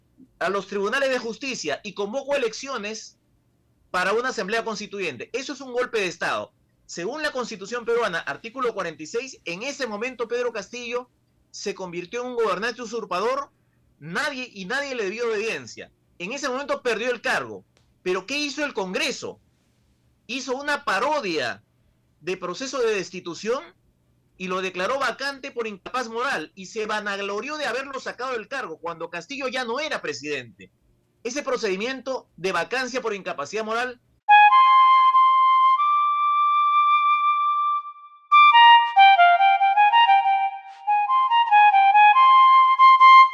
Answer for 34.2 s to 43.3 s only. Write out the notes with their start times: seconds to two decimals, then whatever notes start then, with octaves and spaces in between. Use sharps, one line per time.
34.29 G#5
34.50 C6
35.13 C6
35.78 D6
38.32 D6
38.53 A#5
38.96 G5
39.17 F5
39.38 G5
39.60 G5
39.75 G#5
39.91 A#5
40.07 G5
40.24 G5
40.87 G#5
41.08 C6
41.30 A#5
41.46 A#5
41.51 G#5
41.72 G5
41.93 G#5
42.14 C6
42.78 C6
42.99 C6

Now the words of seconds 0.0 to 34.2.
a los tribunales de justicia y convoco elecciones para una asamblea constituyente. Eso es un golpe de Estado. Según la constitución peruana, artículo 46, en ese momento Pedro Castillo se convirtió en un gobernante usurpador nadie, y nadie le debió obediencia. En ese momento perdió el cargo. Pero ¿qué hizo el Congreso? Hizo una parodia de proceso de destitución y lo declaró vacante por incapaz moral y se vanaglorió de haberlo sacado del cargo cuando Castillo ya no era presidente. Ese procedimiento de vacancia por incapacidad moral